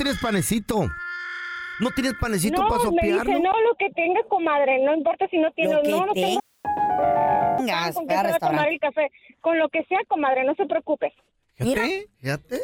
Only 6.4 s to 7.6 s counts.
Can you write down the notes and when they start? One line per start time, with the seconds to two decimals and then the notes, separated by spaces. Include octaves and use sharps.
6.65 G#5
6.77 G#5
6.90 F#5
6.98 D5
7.02 F5
7.16 A5
7.21 F#5
7.28 G#5
7.41 F5